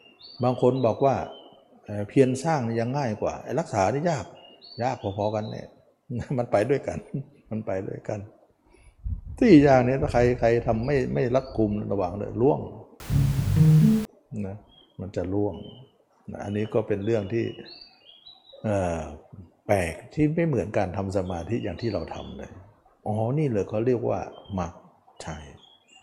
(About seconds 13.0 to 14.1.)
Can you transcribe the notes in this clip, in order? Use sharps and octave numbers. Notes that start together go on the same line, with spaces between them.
G#1 C#2
G1
D#3
A3